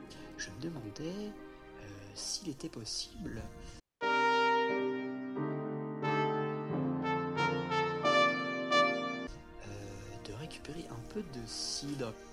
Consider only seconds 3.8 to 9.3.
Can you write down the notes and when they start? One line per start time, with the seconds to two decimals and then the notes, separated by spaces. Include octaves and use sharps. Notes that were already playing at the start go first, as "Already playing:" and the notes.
4.02 C3 G3 D4 G4 A#4
4.68 C3 G3 D4 G4
5.35 D3 A3 D#4 G4
6.02 D3 A3 D#4 G4 A4
6.70 F2 D3 F3 C4
7.03 A4
7.36 F2 D3 F3 C4 A#4
7.70 A4
8.03 C3 F3 A#3 D4 F4 D5
8.71 C3 F3 A#3 D4 F4 D5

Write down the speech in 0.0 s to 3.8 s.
Je me demandais euh, s'il était possible